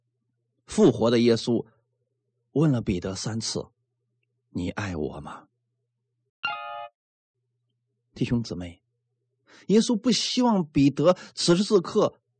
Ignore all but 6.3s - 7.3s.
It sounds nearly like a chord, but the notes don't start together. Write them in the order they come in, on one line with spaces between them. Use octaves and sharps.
F6 G#5 F5 D#6 D5